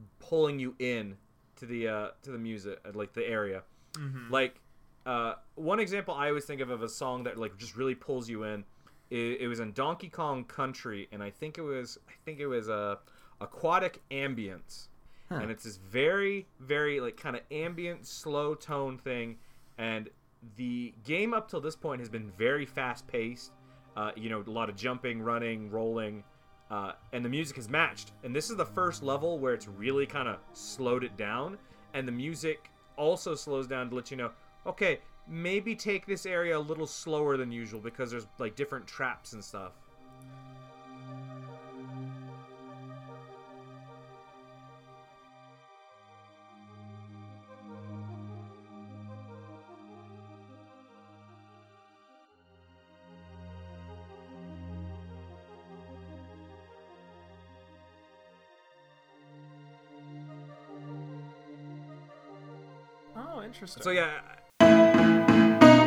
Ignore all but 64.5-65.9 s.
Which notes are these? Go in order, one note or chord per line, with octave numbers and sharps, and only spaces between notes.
A2 E3 E4
A2 E3
A2 E3
B2 D#4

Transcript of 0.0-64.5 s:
pulling you in to the uh, to the music, uh, like the area. Like uh, one example I always think of of a song that like just really pulls you in. It, it was in Donkey Kong Country, and I think it was I think it was uh, Aquatic Ambience, and it's this very very like kind of ambient slow tone thing, and the game up till this point has been very fast paced. Uh, you know, a lot of jumping, running, rolling, uh, and the music is matched. And this is the first level where it's really kind of slowed it down, and the music also slows down to let you know, okay, maybe take this area a little slower than usual because there's like different traps and stuff. Oh, so yeah,